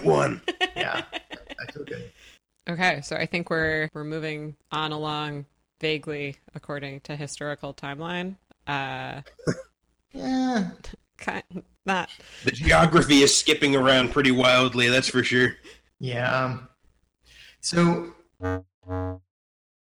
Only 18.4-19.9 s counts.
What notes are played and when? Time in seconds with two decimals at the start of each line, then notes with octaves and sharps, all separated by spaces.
18.42 F#2
18.86 F#2